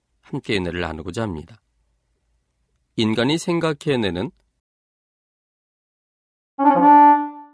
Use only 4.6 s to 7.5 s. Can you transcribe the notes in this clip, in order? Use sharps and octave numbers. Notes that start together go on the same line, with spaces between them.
C#4
D4
C#4
F3
D4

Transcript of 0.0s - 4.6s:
함께 은혜를 나누고자 합니다. 인간이 생각해내는